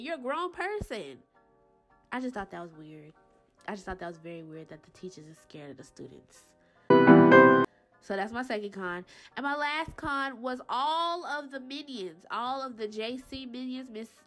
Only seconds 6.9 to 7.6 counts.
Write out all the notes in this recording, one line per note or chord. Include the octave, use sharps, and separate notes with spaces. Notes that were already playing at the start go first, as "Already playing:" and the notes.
Already playing: C3 E3 G3 B3 B4
E3 G3 B3
C3 C5